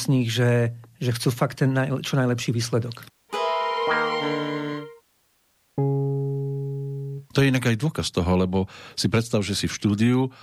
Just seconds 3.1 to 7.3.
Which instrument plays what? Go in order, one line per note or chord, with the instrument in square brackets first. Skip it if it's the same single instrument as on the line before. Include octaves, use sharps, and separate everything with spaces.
[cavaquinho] G#4 B4 E5 [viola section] A#4 C6
[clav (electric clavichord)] D#3 A#3
[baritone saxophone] D3
[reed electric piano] C#3 G#4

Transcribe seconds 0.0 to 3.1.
z nich, že že chcú fakt ten naj, čo najlepší výsledok.